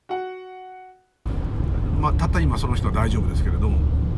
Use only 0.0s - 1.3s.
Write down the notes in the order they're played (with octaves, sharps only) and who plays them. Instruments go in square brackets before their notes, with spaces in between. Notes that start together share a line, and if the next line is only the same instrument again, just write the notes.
[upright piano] F#4 F#5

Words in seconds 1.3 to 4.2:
まあたった今その人は大丈夫ですけれども